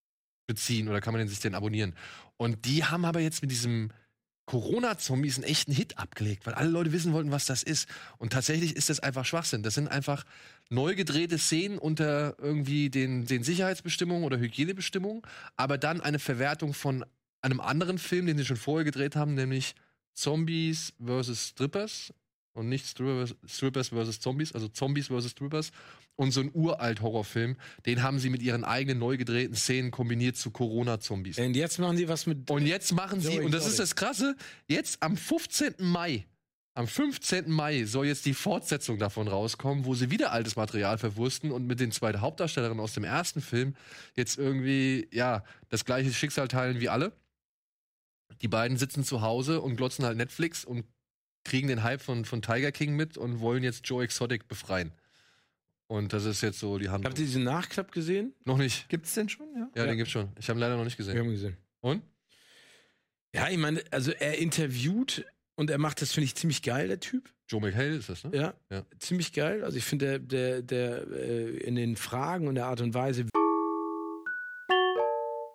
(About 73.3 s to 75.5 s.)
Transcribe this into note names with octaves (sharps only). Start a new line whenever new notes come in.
E4 G#4 A5 C#6 D6
F#6
F#4 F#5 C#6 A6 F7 G7
A#4 D5 A5